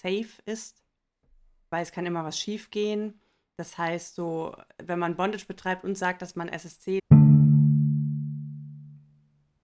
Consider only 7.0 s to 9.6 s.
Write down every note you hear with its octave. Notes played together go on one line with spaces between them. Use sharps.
D3 A3